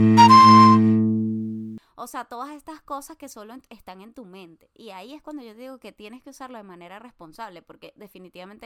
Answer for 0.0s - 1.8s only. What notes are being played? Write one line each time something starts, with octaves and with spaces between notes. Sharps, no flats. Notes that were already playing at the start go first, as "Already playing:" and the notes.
Already playing: A2
A#5
C6
A2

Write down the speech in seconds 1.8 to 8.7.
O sea, todas estas cosas que solo están en tu mente. Y ahí es cuando yo digo que tienes que usarlo de manera responsable, porque definitivamente